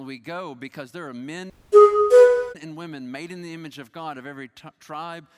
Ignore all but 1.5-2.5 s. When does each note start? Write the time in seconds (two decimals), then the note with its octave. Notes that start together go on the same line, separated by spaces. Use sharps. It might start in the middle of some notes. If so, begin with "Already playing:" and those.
1.73 G#4
2.11 B4